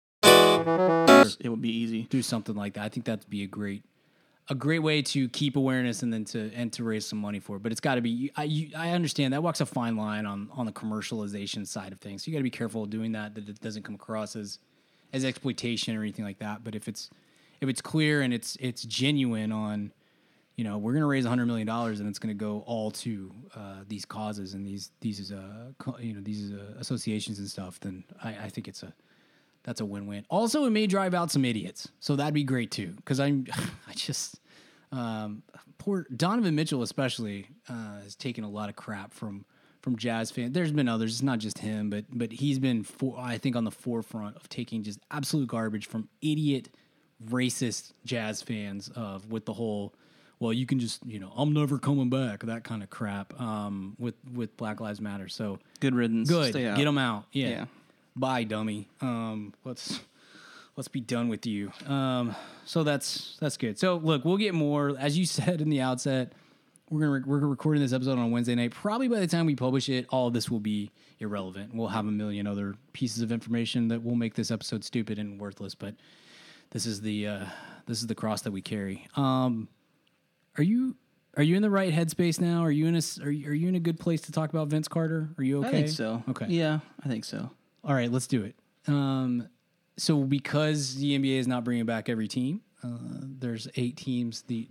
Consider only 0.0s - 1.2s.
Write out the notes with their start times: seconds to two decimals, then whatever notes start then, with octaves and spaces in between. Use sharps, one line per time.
0.23 E3 G#3 D4 F#4 B4 D5
0.66 E3
0.77 F#3
0.87 E3
1.07 B2 A3 C#4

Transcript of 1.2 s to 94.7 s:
Just, it would be easy. Do something like that. I think that'd be a great a great way to keep awareness and then to and to raise some money for it. But it's got to be. I you, I understand that walks a fine line on on the commercialization side of things. So you got to be careful doing that that it doesn't come across as as exploitation or anything like that. But if it's if it's clear and it's it's genuine on, you know, we're going to raise hundred million dollars and it's going to go all to uh, these causes and these these uh, you know these uh, associations and stuff, then I, I think it's a that's a win win. Also, it may drive out some idiots, so that'd be great too. Because I'm I just um, poor Donovan Mitchell especially uh, has taken a lot of crap from from jazz fans. There's been others. It's not just him, but but he's been for, I think on the forefront of taking just absolute garbage from idiot racist jazz fans of with the whole well you can just you know I'm never coming back that kind of crap um, with with Black Lives Matter. So good riddance. Good. Get them out. Yeah. yeah. Bye, dummy. Um, let's let's be done with you. Um, so that's that's good. So look, we'll get more as you said in the outset we're gonna we're recording this episode on Wednesday night. Probably by the time we publish it, all of this will be irrelevant. We'll have a million other pieces of information that will make this episode stupid and worthless. But this is the uh, this is the cross that we carry. Um, are you are you in the right headspace now? Are you in a are you, are you in a good place to talk about Vince Carter? Are you okay? I think so. Okay. Yeah, I think so. All right, let's do it. Um, so because the NBA is not bringing back every team, uh, there's eight teams: the